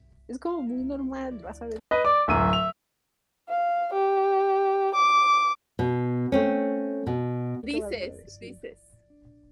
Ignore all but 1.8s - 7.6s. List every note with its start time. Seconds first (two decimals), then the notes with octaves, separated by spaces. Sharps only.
1.91 B4 D#5
2.05 D5 D6
2.28 D1 F#2 E5 D#7
2.53 F7
3.49 F5
3.93 G4
4.95 D6
5.79 B2
6.32 A3 C4 C#4
7.07 B2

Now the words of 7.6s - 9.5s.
Dices, dices.